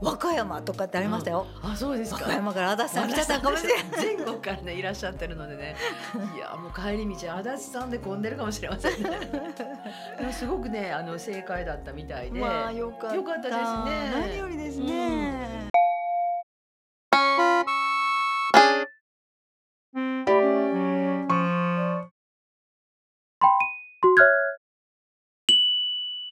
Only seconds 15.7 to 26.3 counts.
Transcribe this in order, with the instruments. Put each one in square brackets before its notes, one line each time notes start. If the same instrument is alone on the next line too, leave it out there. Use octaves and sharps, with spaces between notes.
[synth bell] F5
[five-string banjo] C#4 [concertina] C#6
[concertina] F4 B5
C#6 E6
[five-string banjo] C#4 D4 G#4
[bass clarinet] C4
[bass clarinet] A3 [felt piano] G4 D5 [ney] B5
[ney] C#4
[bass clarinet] F#3
[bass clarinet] F3 [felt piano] C#6
[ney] D5
[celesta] G5 B5 C6
D#7
F#4 C6
C#5 E5 F6 F#6 G#6
[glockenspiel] F#7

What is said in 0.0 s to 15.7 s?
和歌山とかってありましたよ。あそうですか。和歌山から足立さん来ちゃったかもしれない。全国からねいらっしゃってるのでね。いやもう帰り道足立さんで混んでるかもしれませんねすごくねあの正解だったみたいで、まあよかった。よかったですね何よりですね。